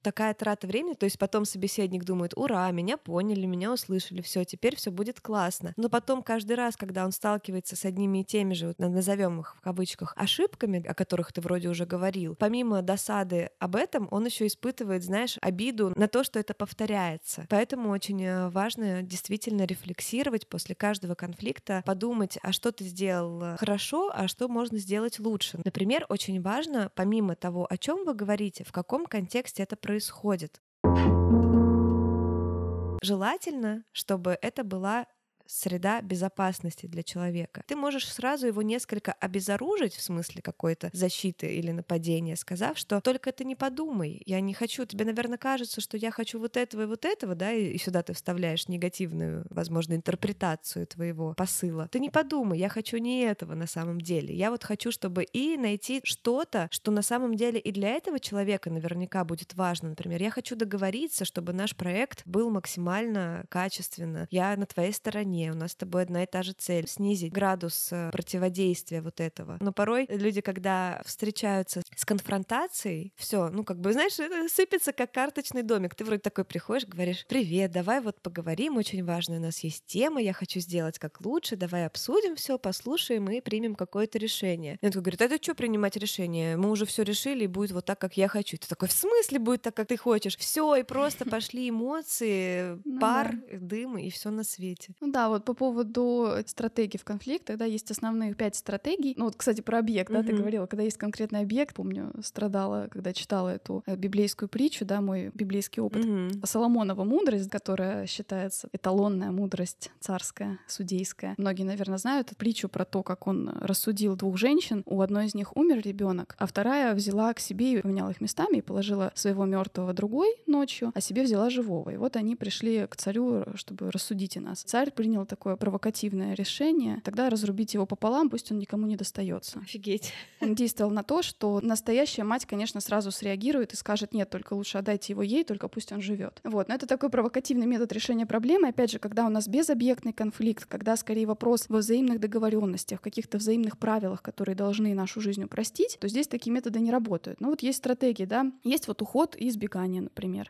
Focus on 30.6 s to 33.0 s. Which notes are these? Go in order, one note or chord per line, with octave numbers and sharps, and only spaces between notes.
F2
F2
A#3
A#3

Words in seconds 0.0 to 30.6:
такая трата времени, то есть потом собеседник думает, ура, меня поняли, меня услышали, все, теперь все будет классно. Но потом каждый раз, когда он сталкивается с одними и теми же, вот, назовем их в кавычках, ошибками, о которых ты вроде уже говорил, помимо досады об этом, он еще испытывает, знаешь, обиду на то, что это повторяется. Поэтому очень э, важно действительно рефлексировать после каждого конфликта, подумать, а что ты сделал хорошо, а что можно сделать лучше. Например, очень важно, помимо того, о чем вы говорите, в каком контексте это происходит.